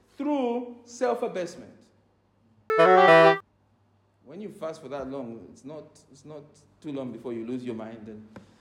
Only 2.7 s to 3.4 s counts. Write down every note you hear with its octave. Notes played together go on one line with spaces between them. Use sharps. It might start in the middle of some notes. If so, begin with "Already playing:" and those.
Already playing: A4
E3
F#3 F#4
G4
E3
G4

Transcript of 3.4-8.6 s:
When you fast for that long, it's not, it's not too long before you lose your mind and